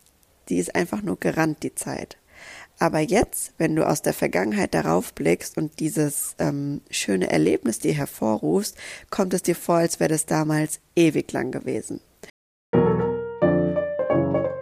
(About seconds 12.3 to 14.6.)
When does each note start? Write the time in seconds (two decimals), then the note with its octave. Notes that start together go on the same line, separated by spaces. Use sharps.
12.73 E2 B2 F#3 A#4
12.86 A4
12.99 A#4
13.42 F2 D3 F3 D5
13.76 D5
13.99 C5
14.10 F#2 C#3 E3 C#5
14.34 C#5
14.44 C5